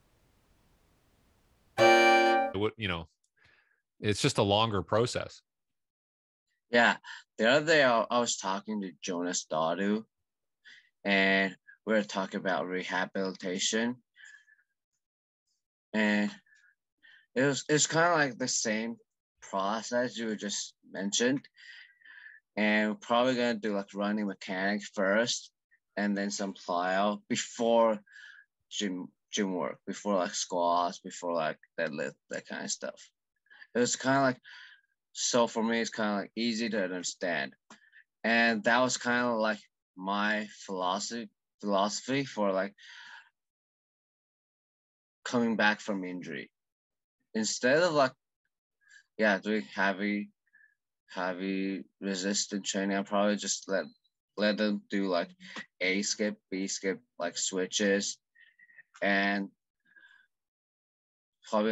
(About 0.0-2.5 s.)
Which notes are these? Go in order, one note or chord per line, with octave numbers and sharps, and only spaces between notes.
A#3 C#4 F4 D5 E5 F5 G5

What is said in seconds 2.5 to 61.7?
would you know it's just a longer process. Yeah. The other day i, I was talking to Jonas Dodoo and we were talking about rehabilitation. And it was it's kind of like the same process you just mentioned. And we're probably gonna do like running mechanics first and then some plyo before gym gym work before like squats before like deadlift that kind of stuff. It was kind of like so for me it's kind of like easy to understand. And that was kind of like my philosophy philosophy for like coming back from injury. Instead of like, yeah, doing heavy, heavy resistant training, I probably just let let them do like A skip, B skip, like switches, and probably